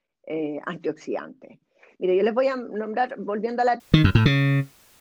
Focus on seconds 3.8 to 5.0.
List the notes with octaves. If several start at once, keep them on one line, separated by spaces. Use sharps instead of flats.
D#3
F#2
A2
C#3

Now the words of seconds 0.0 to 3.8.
eh, antioxidantes. Mire, yo les voy a nombrar, volviendo a la